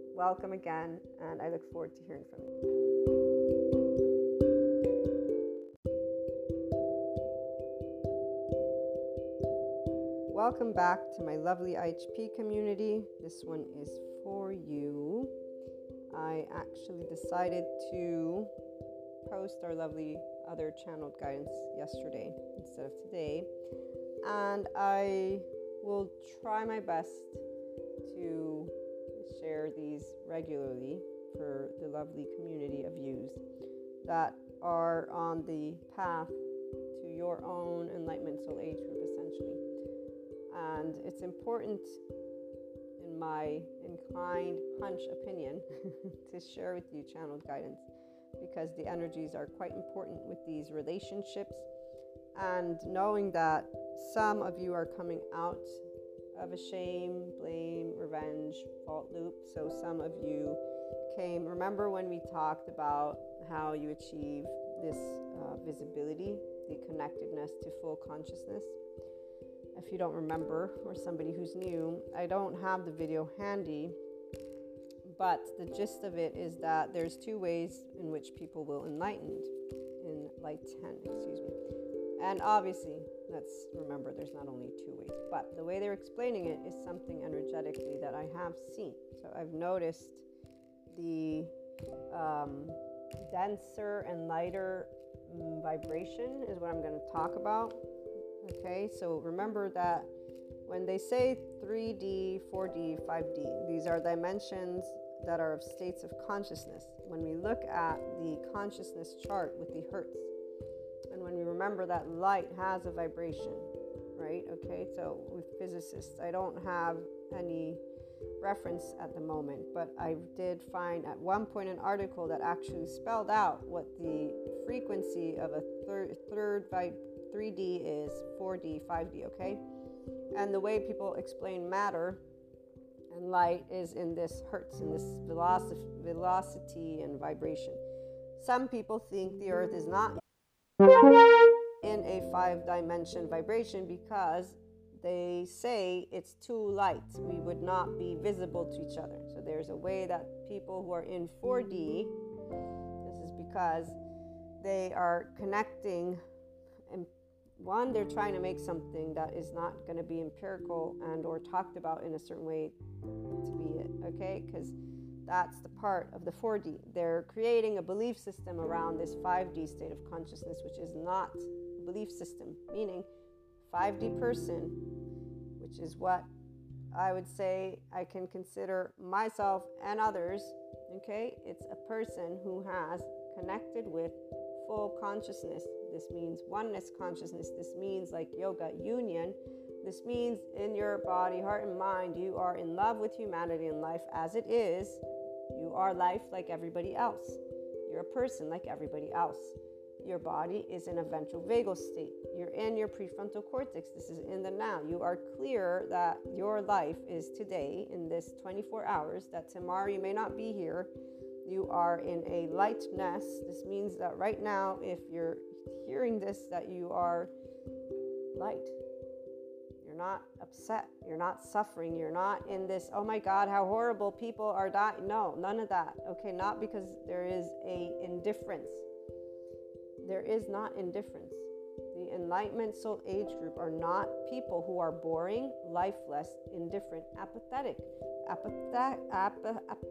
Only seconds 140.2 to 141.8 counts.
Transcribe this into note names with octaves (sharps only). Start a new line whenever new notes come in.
G3
C5
A#4
C#4
A#4